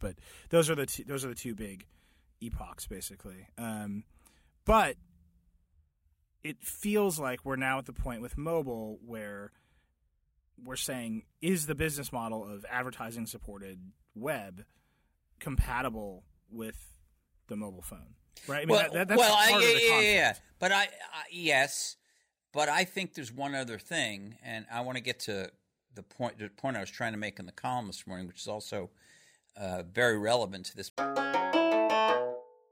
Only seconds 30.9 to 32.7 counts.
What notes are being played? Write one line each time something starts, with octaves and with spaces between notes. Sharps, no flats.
C#3
C#4
F#3
E4
A3
A3
B2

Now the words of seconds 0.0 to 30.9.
But those are the two, those are the two big epochs, basically. Um, but it feels like we're now at the point with mobile where we're saying is the business model of advertising supported web compatible with the mobile phone? right? I mean, well, that, that's well, I, yeah, yeah, yeah, But I, I, yes, but I think there's one other thing, and I want to get to the point the point I was trying to make in the column this morning, which is also uh, very relevant to this.